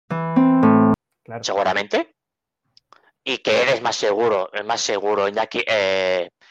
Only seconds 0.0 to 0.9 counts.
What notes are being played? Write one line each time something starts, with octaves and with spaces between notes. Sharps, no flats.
E3
C4
A2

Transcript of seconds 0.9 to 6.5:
seguramente. Y que eres más seguro, es más seguro Iñaki, eh,